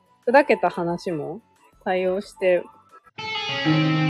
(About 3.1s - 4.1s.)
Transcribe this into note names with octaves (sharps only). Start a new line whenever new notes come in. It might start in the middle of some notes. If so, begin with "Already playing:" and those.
A4
G#4
C#4
D#3 C4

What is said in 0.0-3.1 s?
砕けた話も対応して